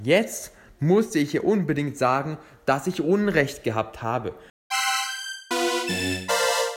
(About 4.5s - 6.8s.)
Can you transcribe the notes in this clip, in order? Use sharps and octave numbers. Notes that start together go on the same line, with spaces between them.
G5 C6 E6 F#6 B6 C7
G6
B3 F4 B4
F#2 A6 E7
A#4 C5 D5 F5 A5 B5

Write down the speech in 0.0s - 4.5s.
Jetzt musste ich ihr unbedingt sagen, dass ich Unrecht gehabt habe.